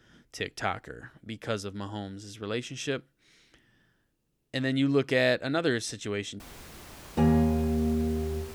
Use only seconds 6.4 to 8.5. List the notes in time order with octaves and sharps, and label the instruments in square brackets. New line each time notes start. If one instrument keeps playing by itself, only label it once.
[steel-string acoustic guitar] D#2 A#3 G#5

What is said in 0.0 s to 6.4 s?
TikToker because of Mahomes' relationship. And then you look at another situation.